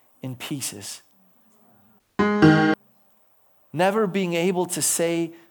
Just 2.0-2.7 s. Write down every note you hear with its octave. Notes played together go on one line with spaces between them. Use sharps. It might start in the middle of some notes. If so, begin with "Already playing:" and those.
G#3
D#3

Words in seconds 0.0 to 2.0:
in pieces.